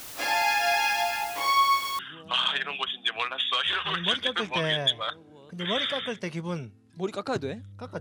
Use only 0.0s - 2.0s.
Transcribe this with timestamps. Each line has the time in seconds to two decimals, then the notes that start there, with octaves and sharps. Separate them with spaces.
0.18 F5 G#5 A5
1.37 C#6